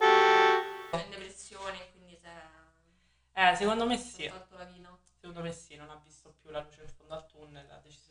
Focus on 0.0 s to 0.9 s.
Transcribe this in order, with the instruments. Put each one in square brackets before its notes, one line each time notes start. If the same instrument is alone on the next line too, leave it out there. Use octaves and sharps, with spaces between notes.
[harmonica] F#4 G4 A4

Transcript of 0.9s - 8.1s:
In depressione, quindi se... Eh, secondo me sì. Secondo me sì, non ha visto più la luce in fondo al tunnel, ha deciso